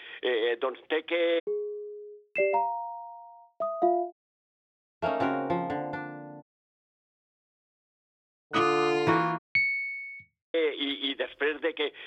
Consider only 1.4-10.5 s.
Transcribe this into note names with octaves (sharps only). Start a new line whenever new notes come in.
G#4
G4 D5 C7 E7
F5 A#5
E5 D#6
F4 E5 F5
A3 A#3 C#4 D#4
C#3 C4 F#4 A#4
F3
D3
D4
D3 F4 D6 D#6 F#6
E3 A#3 E4 F#4
C#7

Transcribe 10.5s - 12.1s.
i, i després de que